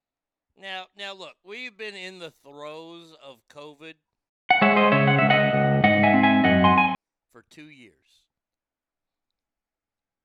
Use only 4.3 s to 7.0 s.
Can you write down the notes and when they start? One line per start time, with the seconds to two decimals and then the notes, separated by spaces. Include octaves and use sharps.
4.50 F#5
4.61 G#3 C#5 E5
4.76 C5 D#5
4.92 C#3 C#5 E5
5.07 F#5
5.18 C#2 E5
5.30 D#5 F#5
5.53 C#2
5.84 G#2 D#5 F#5
6.03 E5 G#5
6.14 C4
6.23 E5 G#5
6.44 F#2 D#5 F#5
6.64 G#5 C6
6.78 G#5